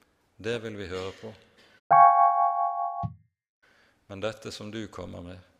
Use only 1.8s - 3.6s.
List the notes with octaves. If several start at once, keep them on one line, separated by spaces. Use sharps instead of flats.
F5 G5 G#5 C#6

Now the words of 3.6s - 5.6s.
Men dette som du kommer med,